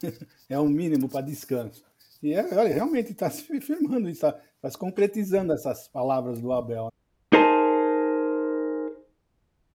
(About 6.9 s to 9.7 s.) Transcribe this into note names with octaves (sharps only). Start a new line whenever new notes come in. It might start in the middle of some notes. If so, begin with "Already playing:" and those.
D#4 G#4 A#4 C5 G#5 A5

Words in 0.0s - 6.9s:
é o mínimo para descanso. E é, olha, realmente está se firmando, está tá se concretizando essas palavras do Abel,